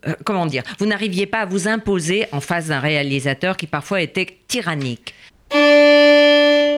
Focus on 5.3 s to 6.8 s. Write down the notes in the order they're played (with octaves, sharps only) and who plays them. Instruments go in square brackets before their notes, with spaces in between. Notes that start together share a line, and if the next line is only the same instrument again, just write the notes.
[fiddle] D4